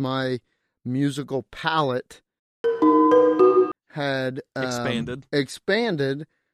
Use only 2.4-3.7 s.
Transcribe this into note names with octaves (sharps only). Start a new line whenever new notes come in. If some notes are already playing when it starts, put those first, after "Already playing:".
A#4
D#4
B4
F#4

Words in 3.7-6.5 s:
had um, Expanded. expanded,